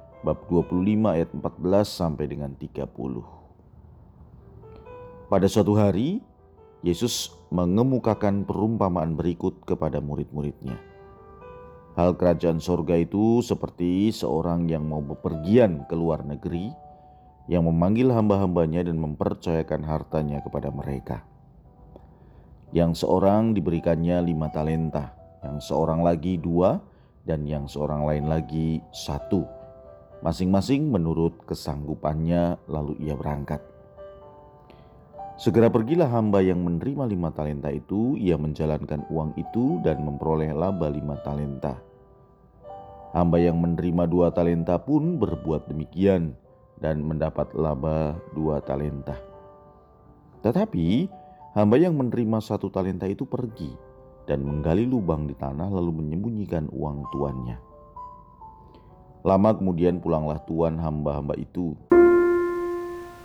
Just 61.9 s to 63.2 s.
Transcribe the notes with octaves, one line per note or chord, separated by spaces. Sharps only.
F4